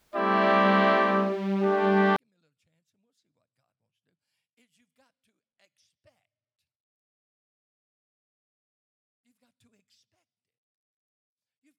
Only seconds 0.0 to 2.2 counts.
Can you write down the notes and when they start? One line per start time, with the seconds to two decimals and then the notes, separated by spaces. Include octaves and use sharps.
0.13 G3 A3 C4 E4 G4 D5
0.87 G3
1.61 A3 D4 G4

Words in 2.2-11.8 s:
give me a little chance and we'll see what God wants to do, is you've got to expect. You've got to expect. You've